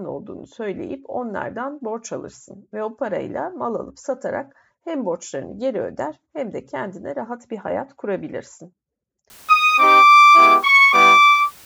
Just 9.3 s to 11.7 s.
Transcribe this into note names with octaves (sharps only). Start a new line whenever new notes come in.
D#6
C4 D#4 G4 D6
G#3 B3 E4 G4
C#6
G3 B3 E4 G4 D6